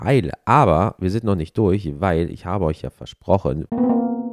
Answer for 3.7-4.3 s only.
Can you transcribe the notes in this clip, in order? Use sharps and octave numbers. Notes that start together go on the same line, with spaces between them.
A#3
B3
C4
A#3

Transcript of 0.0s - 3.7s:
Eile. Aber wir sind noch nicht durch, weil ich habe euch ja versprochen,